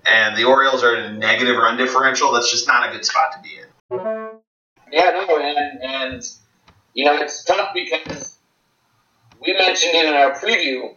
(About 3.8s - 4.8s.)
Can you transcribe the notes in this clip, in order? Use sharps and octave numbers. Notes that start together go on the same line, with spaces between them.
B2
F#3
A3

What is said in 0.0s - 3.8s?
And the Orioles are in a negative run differential. That's just not a good spot to be in.